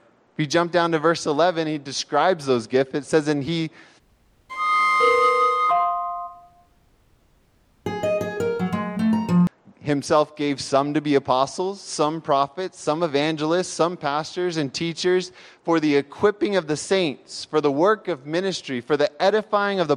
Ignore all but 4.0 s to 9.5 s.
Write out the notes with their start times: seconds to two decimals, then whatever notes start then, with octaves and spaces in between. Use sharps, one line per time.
4.56 C6 D#6
5.00 A#4 B4
5.68 F5 C6 D#6
7.86 G#4
8.03 D#5
8.21 G#4
8.40 A#4
8.59 F#3
8.72 G#3
8.99 A3
9.13 A#5
9.29 F3